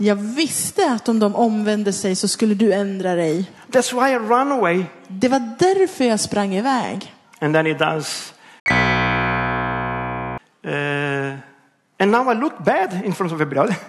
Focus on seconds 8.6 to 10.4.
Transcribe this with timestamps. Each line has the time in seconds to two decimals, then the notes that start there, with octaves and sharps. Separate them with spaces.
8.66 B1 B6 C#7